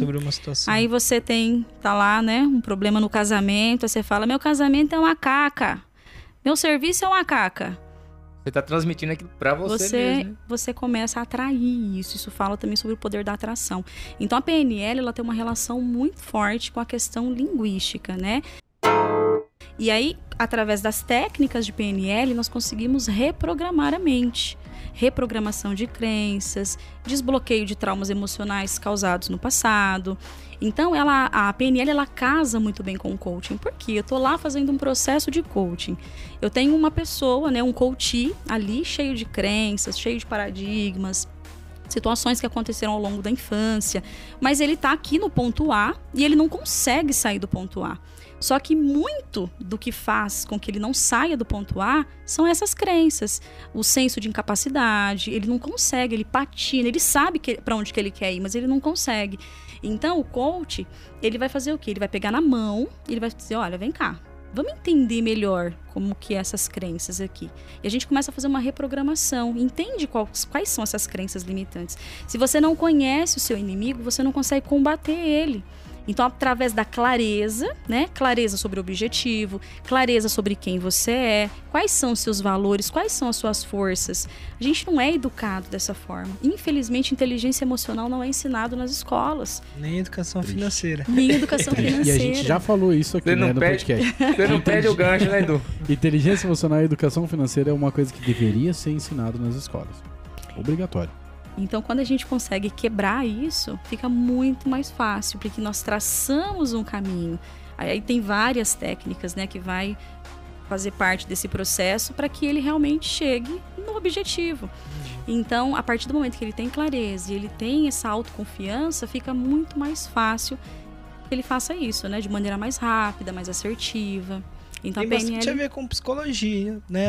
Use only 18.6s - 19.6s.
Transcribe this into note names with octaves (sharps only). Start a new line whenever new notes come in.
G#2 F3 A3 D#4 G#4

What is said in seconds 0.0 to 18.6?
sobre uma situação. Aí você tem, tá lá, né, um problema no casamento, aí você fala: "Meu casamento é uma caca. Meu serviço é uma caca". Você tá transmitindo aquilo pra você, você, mesmo. né? você começa a atrair isso. Isso fala também sobre o poder da atração. Então a PNL ela tem uma relação muito forte com a questão linguística, né?